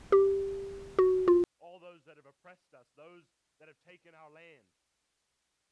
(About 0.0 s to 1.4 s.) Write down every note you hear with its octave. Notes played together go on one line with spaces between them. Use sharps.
G4
F#4
F4